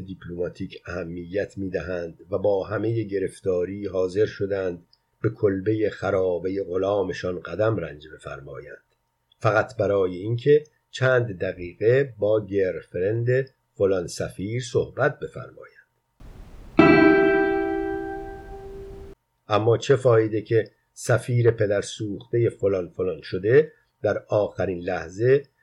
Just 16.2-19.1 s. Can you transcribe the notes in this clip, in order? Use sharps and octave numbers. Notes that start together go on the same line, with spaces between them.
E4 G4